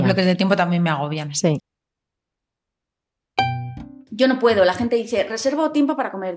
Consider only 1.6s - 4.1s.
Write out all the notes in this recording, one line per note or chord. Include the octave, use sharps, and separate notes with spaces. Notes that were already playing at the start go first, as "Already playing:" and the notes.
F#2 B2 G5
C4 D4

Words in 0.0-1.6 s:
bloques de tiempo también me agobian. Sí.